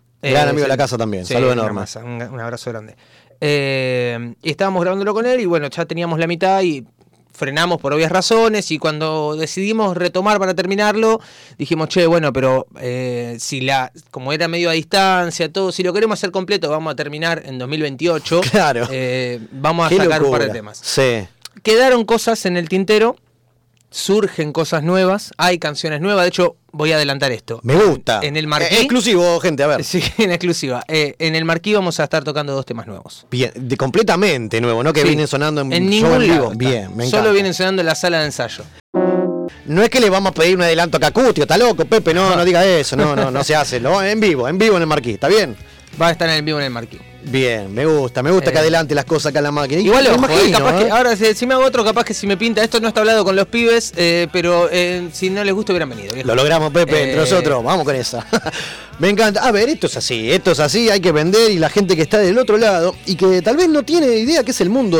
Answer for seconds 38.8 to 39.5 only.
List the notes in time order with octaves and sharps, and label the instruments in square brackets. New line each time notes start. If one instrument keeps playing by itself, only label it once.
[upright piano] F3 C4 D#4 [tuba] F#3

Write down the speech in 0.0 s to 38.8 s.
Gran amigo de la casa también. Saludo enorme. Un, un abrazo grande. Eh, y estábamos grabándolo con él y bueno, ya teníamos la mitad y frenamos por obvias razones y cuando decidimos retomar para terminarlo, dijimos, che, bueno, pero eh, si la, como era medio a distancia, todo, si lo queremos hacer completo, vamos a terminar en 2028. Claro. Eh, vamos a Qué sacar un par de temas. Sí. Quedaron cosas en el tintero, surgen cosas nuevas, hay canciones nuevas, de hecho voy a adelantar esto. Me gusta. En el marquí. Eh, exclusivo, gente, a ver. Sí, en exclusiva. Eh, en el marquí vamos a estar tocando dos temas nuevos. Bien, de completamente nuevo, ¿no? Que Sí. vienen sonando en, En ningún vivo. Bien, me encanta. Solo vienen sonando en la sala de ensayo.